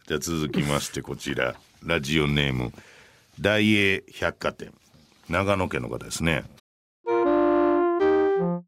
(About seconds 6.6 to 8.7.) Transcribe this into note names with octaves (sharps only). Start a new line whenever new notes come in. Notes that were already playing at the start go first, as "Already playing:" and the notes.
F4 A#4
D4
D#4 G4
F3